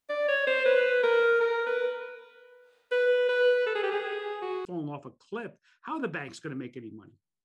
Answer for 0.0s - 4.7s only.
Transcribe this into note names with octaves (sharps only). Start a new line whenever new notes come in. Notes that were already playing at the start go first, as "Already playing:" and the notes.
D5
C#5
C5
B4
A#4
A#4
B4
B4
B4
A4
G#4
G4
G#4
F#4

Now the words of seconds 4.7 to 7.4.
falling off a cliff how are the banks going to make any money